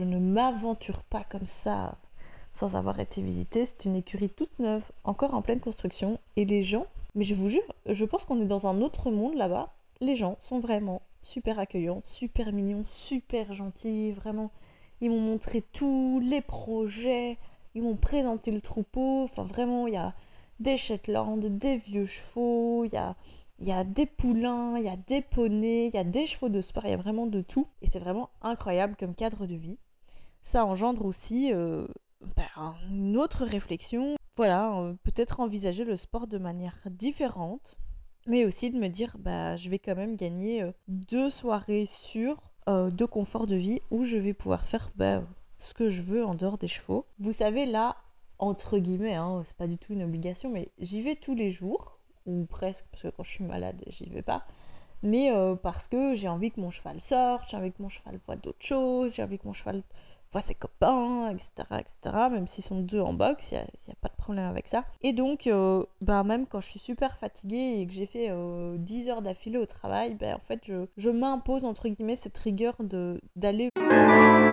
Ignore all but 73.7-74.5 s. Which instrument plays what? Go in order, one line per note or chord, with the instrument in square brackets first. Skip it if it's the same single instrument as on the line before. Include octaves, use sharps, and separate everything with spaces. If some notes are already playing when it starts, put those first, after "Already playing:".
[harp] D#4 F#4
[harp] A2 [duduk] D4 [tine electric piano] C5 A5 [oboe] G#5
[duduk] A3 [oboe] B5 [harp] D6
[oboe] E4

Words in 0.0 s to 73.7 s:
ne m'aventure pas comme ça sans avoir été visitée. C'est une écurie toute neuve, encore en pleine construction, et les gens, mais je vous jure, je pense qu'on est dans un autre monde là-bas. Les gens sont vraiment super accueillants, super mignons, super gentils, vraiment. Ils m'ont montré tous les projets, ils m'ont présenté le troupeau, enfin vraiment, il y a des Shetland, des vieux chevaux, il y a, y a des poulains, il y a des poneys, il y a des chevaux de sport, il y a vraiment de tout. Et c'est vraiment incroyable comme cadre de vie. Ça engendre aussi euh, ben, une autre réflexion. Voilà, euh, peut-être envisager le sport de manière différente, mais aussi de me dire bah je vais quand même gagner euh, deux soirées sur euh, de confort de vie où je vais pouvoir faire bah, ce que je veux en dehors des chevaux. Vous savez là entre guillemets, hein, c'est pas du tout une obligation, mais j'y vais tous les jours ou presque parce que quand je suis malade j'y vais pas. Mais euh, parce que j'ai envie que mon cheval sorte, j'ai envie que mon cheval voit d'autres choses, j'ai envie que mon cheval voit ses copains, etc., etc. Même s'ils sont deux en boxe, il n'y a, pas de problème avec ça. Et donc, bah, même quand je suis super fatiguée et que j'ai fait 10 euh, heures d'affilée au travail, bah, en fait, je, je m'impose, entre guillemets, cette rigueur d'aller